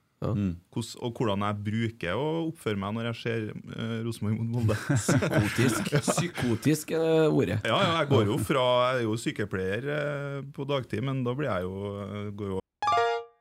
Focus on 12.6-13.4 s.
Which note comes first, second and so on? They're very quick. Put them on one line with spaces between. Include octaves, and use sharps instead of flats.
G#5 D6 F5 A#4